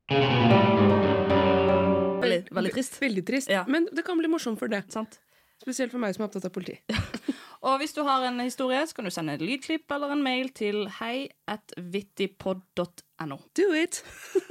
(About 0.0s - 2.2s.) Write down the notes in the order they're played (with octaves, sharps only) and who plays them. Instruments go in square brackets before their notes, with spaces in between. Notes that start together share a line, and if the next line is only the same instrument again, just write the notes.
[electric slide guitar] C#3
C3
B2
A#2
[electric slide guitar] A2 [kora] G3
[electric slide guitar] G#2
[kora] D#4
[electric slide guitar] F#2
[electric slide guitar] F#2 [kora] G3
[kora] G3